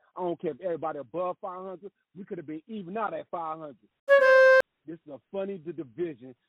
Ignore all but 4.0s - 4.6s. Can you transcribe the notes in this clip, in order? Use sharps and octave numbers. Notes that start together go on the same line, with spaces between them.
C#5
C5